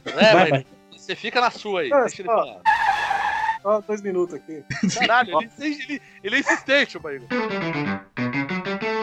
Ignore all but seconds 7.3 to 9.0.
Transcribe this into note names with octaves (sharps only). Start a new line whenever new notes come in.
B3
A3
G3
E3
D3
G2
B2
C#3
F#3
G3
A3